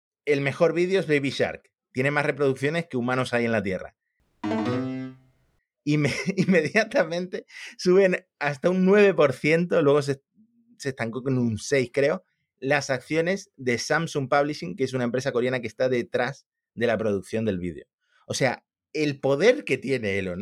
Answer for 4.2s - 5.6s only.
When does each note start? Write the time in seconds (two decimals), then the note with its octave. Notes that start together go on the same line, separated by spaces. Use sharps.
4.44 G#2
4.51 A3
4.58 G#2
4.65 B2
4.73 C3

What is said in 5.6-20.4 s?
Y inmediatamente suben hasta un 9%, luego se, se estancó con un 6 creo, las acciones de Samsung Publishing, que es una empresa coreana que está detrás de la producción del vídeo. O sea, el poder que tiene Elon.